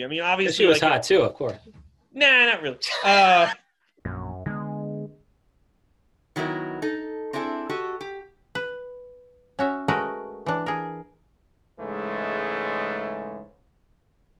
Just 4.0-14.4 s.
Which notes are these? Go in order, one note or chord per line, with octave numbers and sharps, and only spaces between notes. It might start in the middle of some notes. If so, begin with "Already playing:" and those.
A#1 F#2
D3 G#3 B3
D#3 F#3 B3 E4 A#4
D#4 A4
C4 D4 E4 G#4 A4
F#4 G4 A4 D#5
G4
B4
C#4 F#4 E5
G#3 A3 F#4 A#4 B4 D#5
E3 D4
G#4 A#4
G#2 C#3 E3 G#3 A3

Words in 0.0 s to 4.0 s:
I mean, obviously she was like, hot too, of course. Nah, not really. Uh,